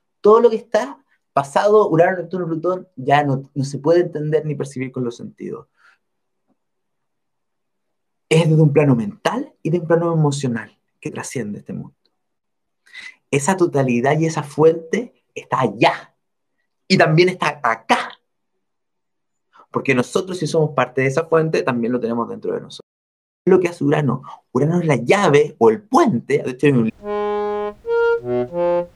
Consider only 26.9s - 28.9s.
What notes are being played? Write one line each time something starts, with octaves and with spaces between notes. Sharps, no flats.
G#3
A#4
B2
F3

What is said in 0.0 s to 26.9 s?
Todo lo que está pasado, Urano, Neptuno, Plutón, ya no, se puede entender ni percibir con los sentidos es de un plano mental y de un plano emocional que trasciende este mundo. Esa totalidad y esa fuente está allá y también está acá. Porque nosotros si somos parte de esa fuente, también lo tenemos dentro de nosotros. Lo que hace Urano, Urano es la llave o el puente, de hecho hay un